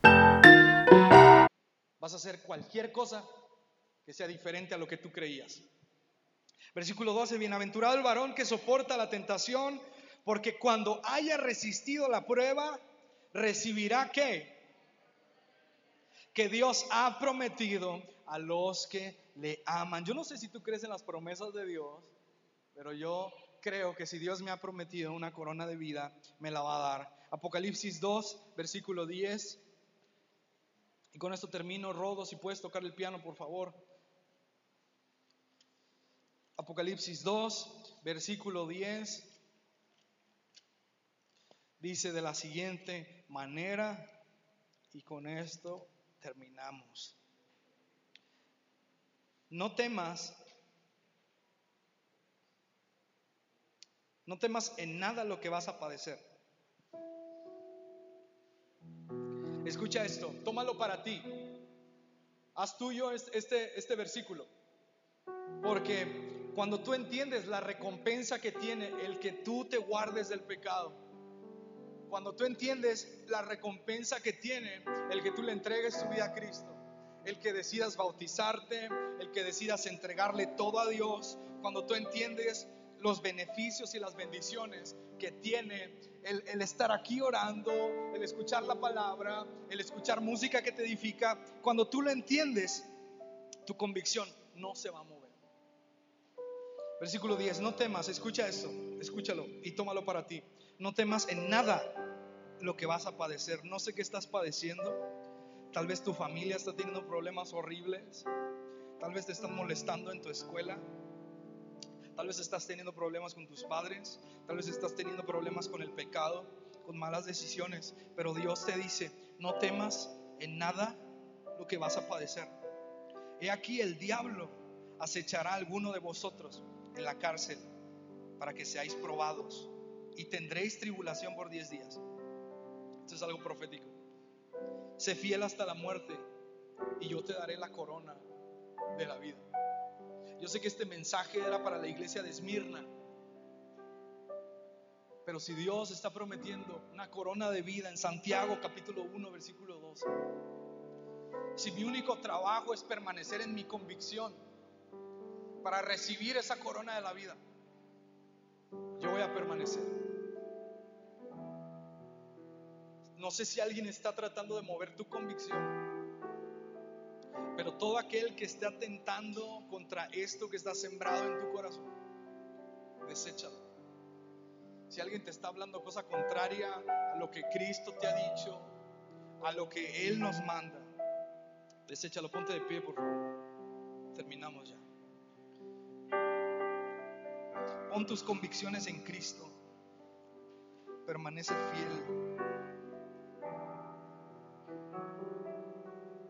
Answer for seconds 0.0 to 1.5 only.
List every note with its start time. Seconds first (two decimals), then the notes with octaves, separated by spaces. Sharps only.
0.04 F1 A5 G6 E7
0.44 D#3 F4 A6
0.87 F#3 B4
1.11 C2 G4 F#5 A#5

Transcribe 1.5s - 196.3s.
Vas a hacer cualquier cosa que sea diferente a lo que tú creías. Versículo 12, bienaventurado el varón que soporta la tentación, porque cuando haya resistido la prueba, recibirá qué? Que Dios ha prometido a los que le aman. Yo no sé si tú crees en las promesas de Dios, pero yo creo que si Dios me ha prometido una corona de vida, me la va a dar. Apocalipsis 2, versículo 10 y con esto termino. Rodo, si puedes tocar el piano, por favor. Apocalipsis 2, versículo 10. Dice de la siguiente manera, y con esto terminamos. No temas, no temas en nada lo que vas a padecer. Escucha esto, tómalo para ti. Haz tuyo este, este versículo. Porque cuando tú entiendes la recompensa que tiene el que tú te guardes del pecado, cuando tú entiendes la recompensa que tiene el que tú le entregues tu vida a Cristo, el que decidas bautizarte, el que decidas entregarle todo a Dios, cuando tú entiendes los beneficios y las bendiciones que tiene el, estar aquí orando, el escuchar la palabra, el escuchar música que te edifica, cuando tú lo entiendes, tu convicción no se va a mover. Versículo 10, no temas, escucha esto, escúchalo y tómalo para ti. No temas en nada lo que vas a padecer. No sé qué estás padeciendo. Tal vez tu familia está teniendo problemas horribles. Tal vez te están molestando en tu escuela. Tal vez estás teniendo problemas con tus padres, tal vez estás teniendo problemas con el pecado, con malas decisiones, pero Dios te dice, no temas en nada lo que vas a padecer. He aquí el diablo acechará a alguno de vosotros en la cárcel para que seáis probados y tendréis tribulación por diez días. Esto es algo profético. Sé fiel hasta la muerte y yo te daré la corona de la vida. Yo sé que este mensaje era para la iglesia de Esmirna, Pero si Dios está prometiendo una corona de vida en Santiago capítulo 1 versículo 12, si mi único trabajo es permanecer en mi convicción para recibir esa corona de la vida, yo voy a permanecer. No sé si alguien está tratando de mover tu convicción, pero todo aquel que esté atentando contra esto que está sembrado en tu corazón, deséchalo. Si alguien te está hablando cosa contraria a lo que Cristo te ha dicho, a lo que Él nos manda, deséchalo, ponte de pie, por favor. Terminamos ya. Pon tus convicciones en Cristo. Permanece fiel.